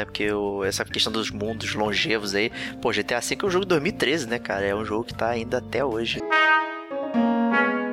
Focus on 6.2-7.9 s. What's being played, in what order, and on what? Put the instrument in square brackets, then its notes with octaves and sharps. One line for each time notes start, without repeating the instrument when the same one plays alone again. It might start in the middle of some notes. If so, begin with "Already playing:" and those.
Already playing: [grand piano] E4 G#4
[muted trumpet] D#4
[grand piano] C#4
D#4
A#3 C#4
[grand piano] G#3 B3 [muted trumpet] C#4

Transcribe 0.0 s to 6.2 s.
Porque o, essa questão dos mundos longevos aí. Pô, GTA V é um jogo de 2013, né, cara? É um jogo que tá ainda até hoje.